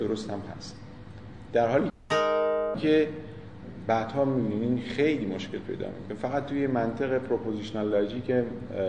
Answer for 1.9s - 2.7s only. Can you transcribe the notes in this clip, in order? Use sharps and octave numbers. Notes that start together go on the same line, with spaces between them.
G#3 D#4 A#4